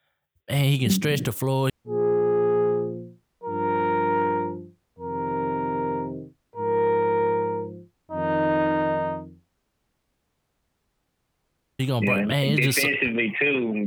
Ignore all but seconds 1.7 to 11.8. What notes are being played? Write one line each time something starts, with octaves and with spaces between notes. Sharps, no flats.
A#2 F3 G#4
G2 F3 A#4
F2 C3 D#3 A#4
G#2 F3 A#4
F2 D#3 D#4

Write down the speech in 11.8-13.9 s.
He gonna Yeah. bring man. It's just defensively too.